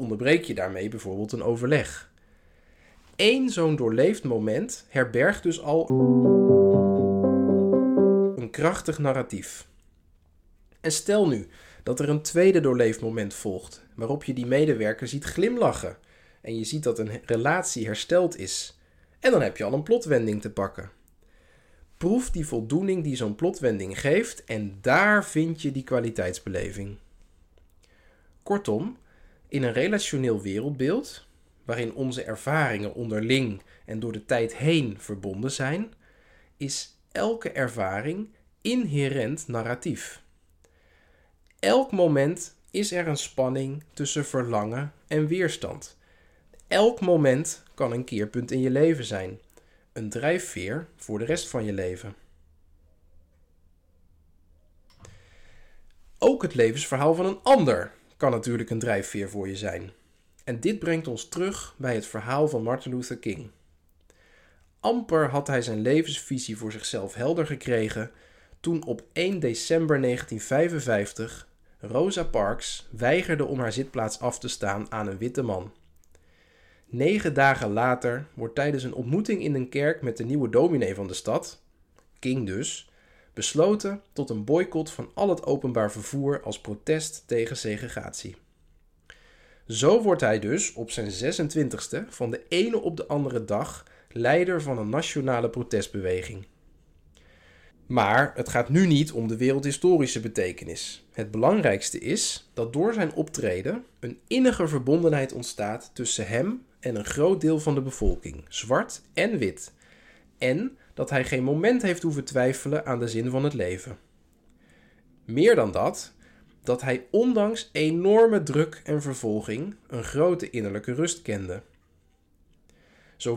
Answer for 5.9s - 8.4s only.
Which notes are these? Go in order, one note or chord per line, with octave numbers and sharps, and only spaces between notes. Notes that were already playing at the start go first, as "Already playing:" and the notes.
Already playing: C3
B3
G3
G2
G2
G2
C4
G3
C4
G3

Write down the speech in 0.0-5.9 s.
onderbreek je daarmee bijvoorbeeld een overleg. Eén zo'n doorleefd moment herbergt dus al